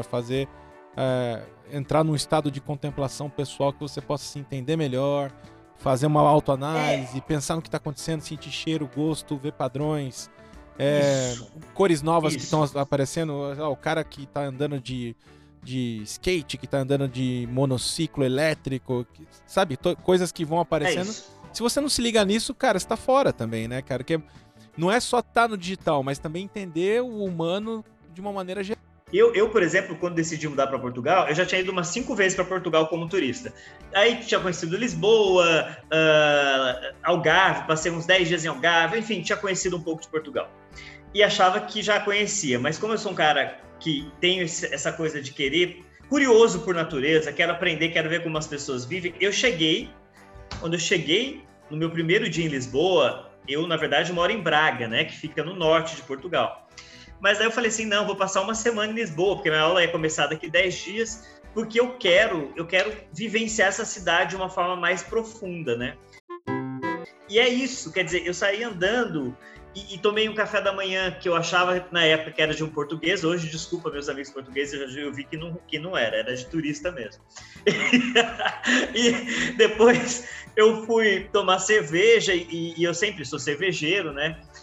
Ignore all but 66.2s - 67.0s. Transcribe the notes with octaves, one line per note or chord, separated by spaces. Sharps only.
F4
C3 E4
F3 B3 E4